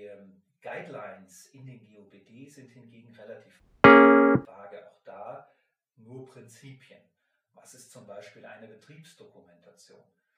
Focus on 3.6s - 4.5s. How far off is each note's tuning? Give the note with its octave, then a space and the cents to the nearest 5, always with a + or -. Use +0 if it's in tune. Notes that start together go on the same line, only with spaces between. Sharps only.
A#3 +0 C#4 +0 G#4 -20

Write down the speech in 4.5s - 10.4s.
vage. Auch da nur Prinzipien. Was ist zum Beispiel eine Betriebsdokumentation?